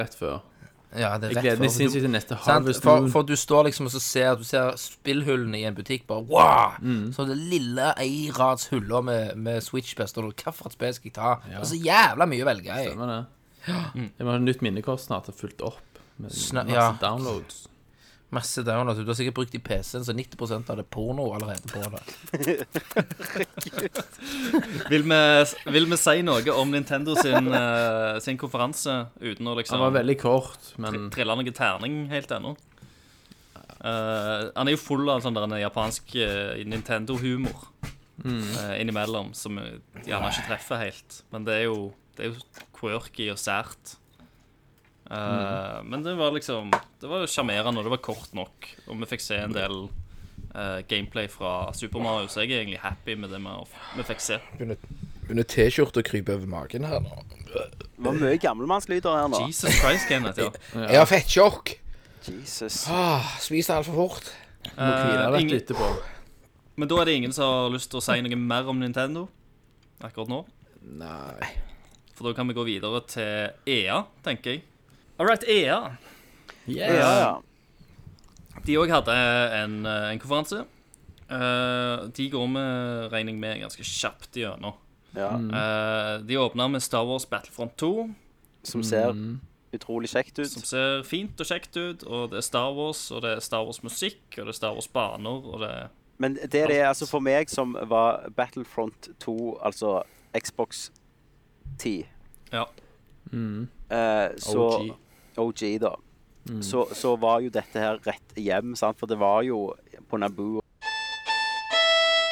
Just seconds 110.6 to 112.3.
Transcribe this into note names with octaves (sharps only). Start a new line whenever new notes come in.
A5
A5
E5